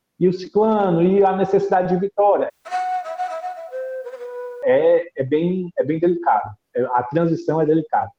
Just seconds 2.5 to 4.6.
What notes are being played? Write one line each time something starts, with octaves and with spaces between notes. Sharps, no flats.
E5
F#5
E5
F#5
E5
F#5
E5
C5
B4
C5
B4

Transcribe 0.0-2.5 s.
e o ciclano, e a necessidade de vitória.